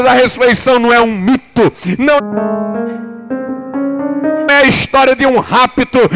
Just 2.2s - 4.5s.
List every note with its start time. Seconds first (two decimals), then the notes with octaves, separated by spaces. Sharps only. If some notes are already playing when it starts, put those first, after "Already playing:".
Already playing: G#3
2.32 G#3
2.37 A3
2.74 A#3
3.30 C4
3.48 C4
3.74 C#4
3.99 D4
4.24 D#4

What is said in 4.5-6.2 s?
é a história de um rapto,